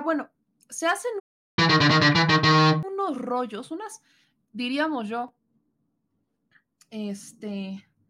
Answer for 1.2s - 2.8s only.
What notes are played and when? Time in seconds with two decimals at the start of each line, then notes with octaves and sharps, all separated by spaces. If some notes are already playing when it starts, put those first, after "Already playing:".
1.59 E3
1.70 D#3
1.81 D3
1.91 D#3
2.02 D3
2.15 E3
2.29 D#3
2.44 D#3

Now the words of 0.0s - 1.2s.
bueno, se hacen